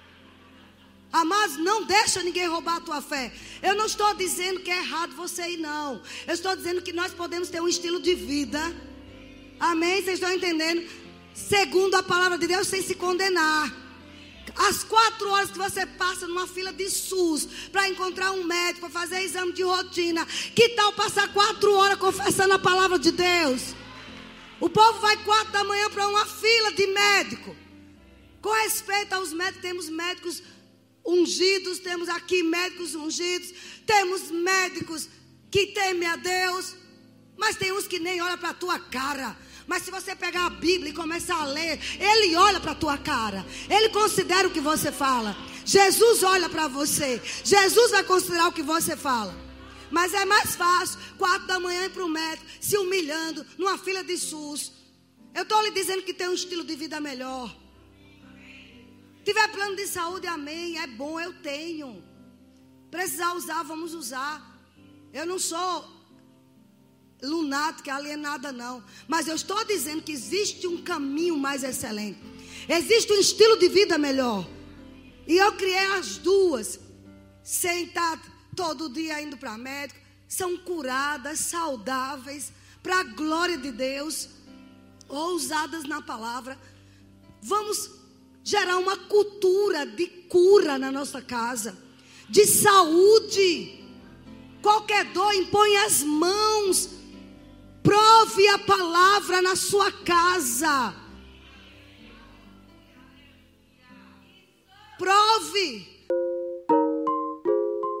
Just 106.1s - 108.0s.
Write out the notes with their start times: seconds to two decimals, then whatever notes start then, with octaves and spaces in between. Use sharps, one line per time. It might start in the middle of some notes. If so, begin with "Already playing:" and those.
Already playing: F4 C5
106.69 D#4 A#4 C#5 A#5
107.07 C6
107.45 F4 G#4 C5
107.83 C6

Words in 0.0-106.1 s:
Amados, não deixa ninguém roubar a tua fé. Eu não estou dizendo que é errado você ir, não. Eu estou dizendo que nós podemos ter um estilo de vida. Amém? Vocês estão entendendo? Segundo a palavra de Deus, sem se condenar. As quatro horas que você passa numa fila de SUS para encontrar um médico, para fazer exame de rotina. Que tal passar quatro horas confessando a palavra de Deus? O povo vai quatro da manhã para uma fila de médico. Com respeito aos médicos, temos médicos ungidos, temos aqui médicos ungidos, temos médicos que temem a Deus, mas tem uns que nem olham para a tua cara. Mas se você pegar a Bíblia e começar a ler, ele olha para a tua cara. Ele considera o que você fala. Jesus olha para você. Jesus vai considerar o que você fala. Mas é mais fácil, quatro da manhã ir para o médico, se humilhando, numa fila de SUS. Eu estou lhe dizendo que tem um estilo de vida melhor. Tiver plano de saúde, amém. É bom, eu tenho. Precisar usar, vamos usar. Eu não sou lunática, alienada, não. Mas eu estou dizendo que existe um caminho mais excelente. Existe um estilo de vida melhor. E eu criei as duas. Sentar todo dia indo para médico. São curadas, saudáveis, para a glória de Deus. Ousadas na palavra. Vamos gerar uma cultura de cura na nossa casa. De saúde. Qualquer dor, impõe as mãos Prove a palavra na sua casa. Prove.